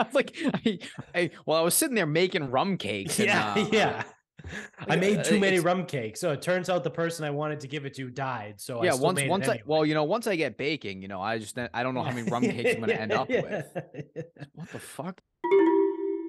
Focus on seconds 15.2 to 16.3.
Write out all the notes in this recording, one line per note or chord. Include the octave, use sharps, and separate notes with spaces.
F4
G4
E4
F4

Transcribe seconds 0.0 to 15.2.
Like, I, I, well, I was sitting there making rum cakes. And, yeah, uh, yeah. I made too many rum cakes, so it turns out the person I wanted to give it to died. So I yeah. Once, once I, well, you know, once I get baking, you know, I just, I don't know how many rum cakes I'm going to end up with. with. What the fuck?